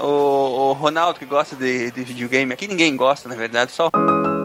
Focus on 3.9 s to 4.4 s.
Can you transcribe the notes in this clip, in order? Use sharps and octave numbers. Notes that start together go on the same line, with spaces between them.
E3 G#3 C#4 D#6
D#6
E6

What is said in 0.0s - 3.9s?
O, o Ronaldo que gosta de, de videogame, aqui ninguém gosta, na verdade, só o